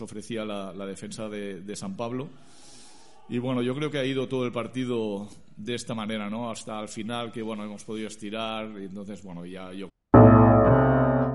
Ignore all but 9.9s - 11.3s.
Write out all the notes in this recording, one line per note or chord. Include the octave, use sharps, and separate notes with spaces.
B1 A2
C3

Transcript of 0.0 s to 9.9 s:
ofrecía la, la defensa de, de San Pablo. Y bueno, yo creo que ha ido todo el partido de esta manera, ¿no? Hasta el final que, bueno, hemos podido estirar y entonces, bueno, ya yo